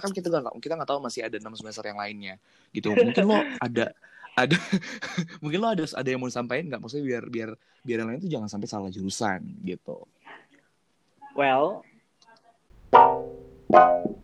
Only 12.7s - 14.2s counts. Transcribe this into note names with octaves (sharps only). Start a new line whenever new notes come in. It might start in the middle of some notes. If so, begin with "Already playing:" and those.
C3 B3 A#4 D5 A5
F2 F4 D#5 F#5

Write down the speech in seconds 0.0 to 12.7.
kan kita nggak kita nggak tahu masih ada enam semester yang lainnya gitu. Mungkin lo ada ada mungkin lo ada ada yang mau disampaikan nggak? Maksudnya biar biar biar yang lain tuh jangan sampai salah jurusan gitu. Well,